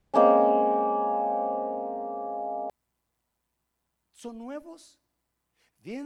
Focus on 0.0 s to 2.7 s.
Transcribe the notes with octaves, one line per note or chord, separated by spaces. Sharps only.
G#3 A#3 C4 C#4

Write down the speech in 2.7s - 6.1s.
Son nuevos, vienen